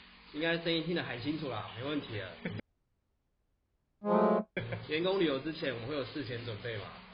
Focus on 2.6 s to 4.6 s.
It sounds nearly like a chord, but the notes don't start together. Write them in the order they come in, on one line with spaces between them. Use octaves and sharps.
G#3 F3 F#3 A3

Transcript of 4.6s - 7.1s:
员工旅游之前我们会有事前准备嘛，